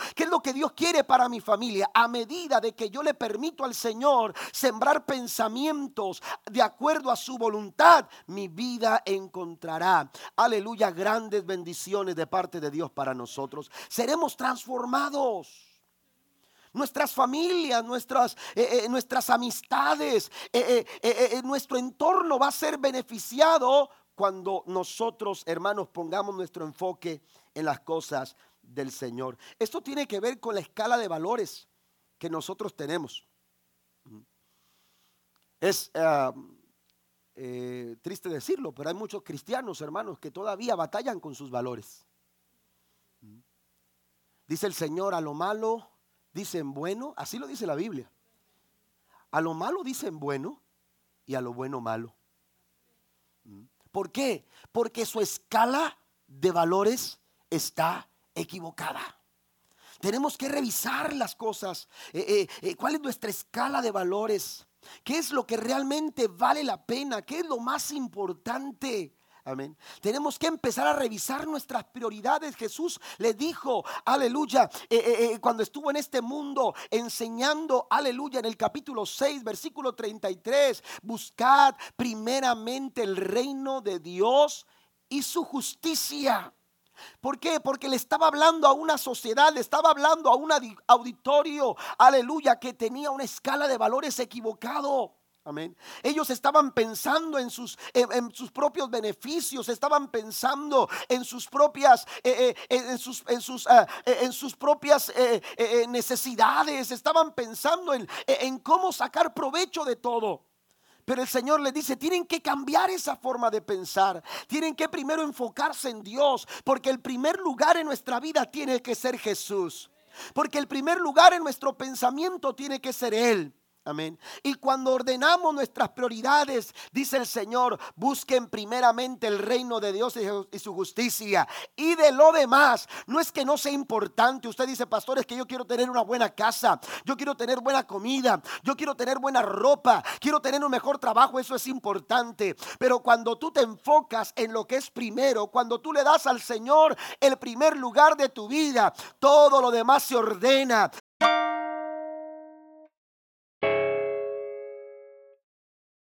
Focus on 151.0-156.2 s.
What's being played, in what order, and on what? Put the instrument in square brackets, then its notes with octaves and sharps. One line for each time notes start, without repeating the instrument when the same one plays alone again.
[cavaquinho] D#4 F5 D6
[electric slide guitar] G#4 C#5 E5